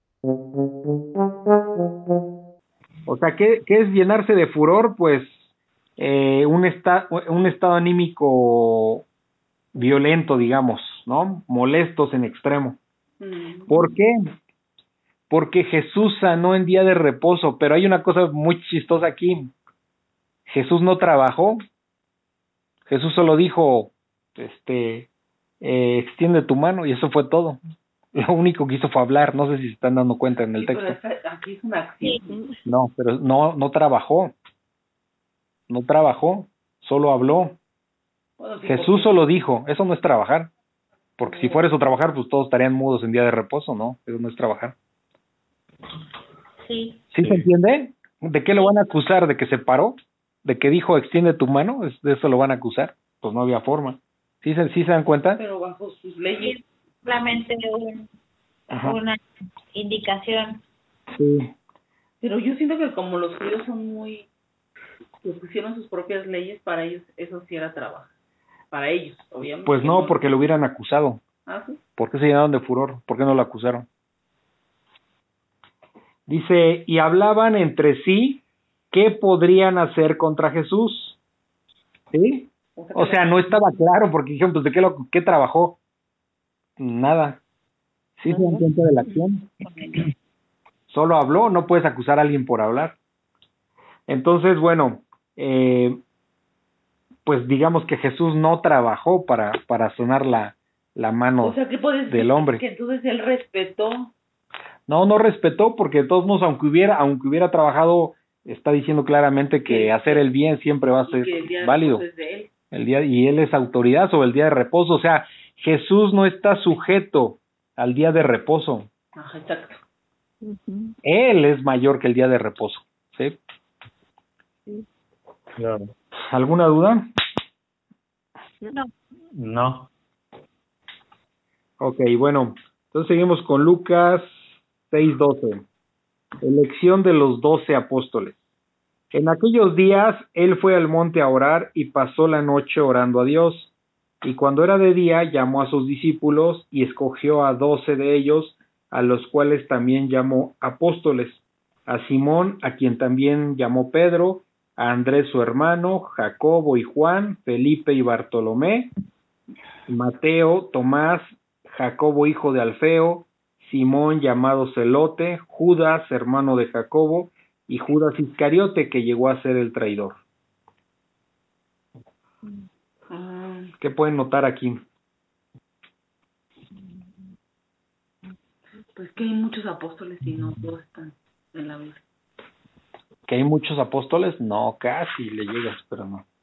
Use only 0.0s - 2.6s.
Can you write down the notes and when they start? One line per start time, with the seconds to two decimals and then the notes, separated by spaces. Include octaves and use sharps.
0.23 C3
0.54 C#3
0.84 D3
1.15 G3
1.46 G#3
1.76 F3
2.08 F3